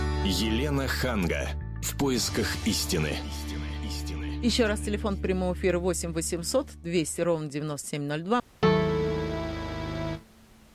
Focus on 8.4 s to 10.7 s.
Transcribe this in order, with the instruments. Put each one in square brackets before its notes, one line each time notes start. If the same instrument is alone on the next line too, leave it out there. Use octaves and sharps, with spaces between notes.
[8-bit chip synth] G#1 D#2 E4 [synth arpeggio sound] D#3 F#3 [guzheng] A3 [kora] A4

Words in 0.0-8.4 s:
Елена Ханга. В поисках истины. Еще раз телефон прямого эфира 8 800 200 ровно 9702.